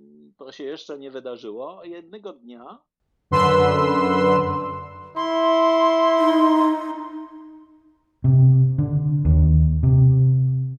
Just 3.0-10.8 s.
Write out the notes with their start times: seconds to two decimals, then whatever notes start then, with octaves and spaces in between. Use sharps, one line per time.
3.31 F#2 D3 B4 C6 E6
5.16 E4 C6
6.19 D#4
8.24 C3
8.78 D3
9.25 D#2
9.83 C3